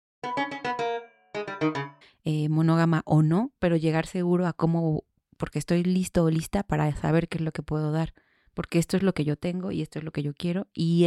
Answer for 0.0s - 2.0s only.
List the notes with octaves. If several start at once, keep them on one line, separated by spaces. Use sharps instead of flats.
B3
C#4
C#4
B3
A#3
G#3
G3
D#3
C#3